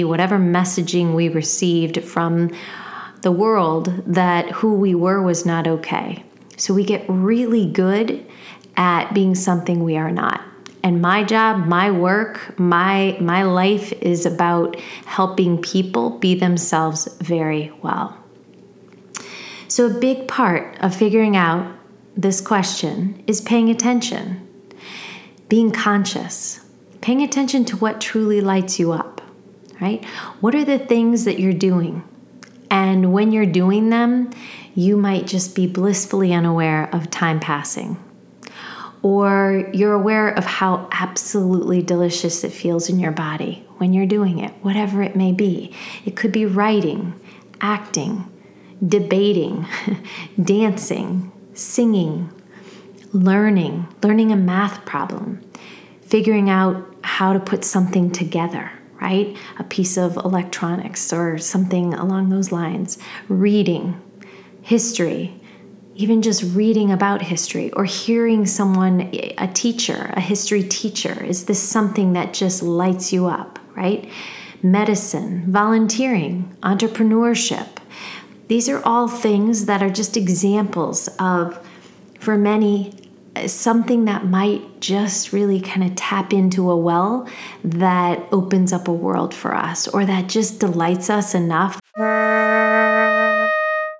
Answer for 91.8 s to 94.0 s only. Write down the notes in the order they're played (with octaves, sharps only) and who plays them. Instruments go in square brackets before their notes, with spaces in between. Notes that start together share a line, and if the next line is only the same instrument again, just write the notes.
[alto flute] A3 [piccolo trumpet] D#5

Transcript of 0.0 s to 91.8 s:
whatever messaging we received from the world that who we were was not okay. So we get really good at being something we are not. And my job, my work, my my life is about helping people be themselves very well. So a big part of figuring out this question is paying attention. Being conscious paying attention to what truly lights you up, right? What are the things that you're doing? And when you're doing them, you might just be blissfully unaware of time passing. Or you're aware of how absolutely delicious it feels in your body when you're doing it, whatever it may be. It could be writing, acting, debating, dancing, singing, learning, learning a math problem, figuring out how to put something together, right? A piece of electronics or something along those lines. Reading, history, even just reading about history or hearing someone, a teacher, a history teacher. Is this something that just lights you up, right? Medicine, volunteering, entrepreneurship. These are all things that are just examples of, for many, something that might just really kind of tap into a well that opens up a world for us or that just delights us enough